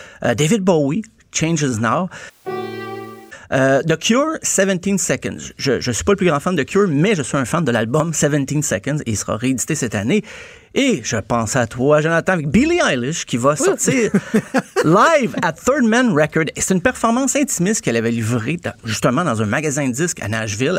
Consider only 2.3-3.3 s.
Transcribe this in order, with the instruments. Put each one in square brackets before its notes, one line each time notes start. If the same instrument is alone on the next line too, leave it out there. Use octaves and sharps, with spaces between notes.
[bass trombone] A2 [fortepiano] F#4 [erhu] G4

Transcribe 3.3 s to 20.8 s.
Euh, The Cure, 17 Seconds. Je ne suis pas le plus grand fan de Cure, mais je suis un fan de l'album 17 Seconds et il sera réédité cette année. Et je pense à toi, Jonathan, avec Billie Eilish qui va sortir live à Third Man Record. C'est une performance intimiste qu'elle avait livrée justement dans un magasin de disques à Nashville